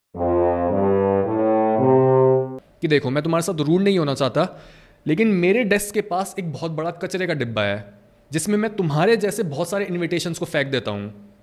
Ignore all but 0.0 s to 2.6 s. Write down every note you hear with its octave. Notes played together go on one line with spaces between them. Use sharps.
F2
G2
A2
C3